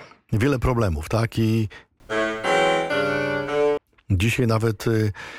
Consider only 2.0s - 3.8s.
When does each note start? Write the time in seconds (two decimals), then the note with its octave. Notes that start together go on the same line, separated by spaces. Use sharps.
2.10 A2
2.44 E3 F#3 G#3 C4 C#4 E4
2.90 G2 C#3 D4
3.47 D3